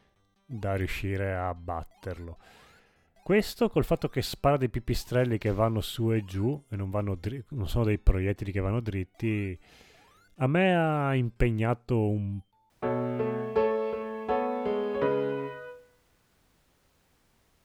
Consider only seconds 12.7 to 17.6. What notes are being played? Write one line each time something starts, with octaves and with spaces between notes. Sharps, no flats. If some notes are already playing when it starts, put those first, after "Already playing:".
B2 A4 C#5
A3
A3 A4 C#5
A3
B3 A4 C#5
G#3
C#5
C#3 B4 D#5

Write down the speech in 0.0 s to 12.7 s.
da riuscire a batterlo. Questo col fatto che spara dei pipistrelli che vanno su e giù e non, dri- non sono dei proiettili che vanno dritti, a me ha impegnato un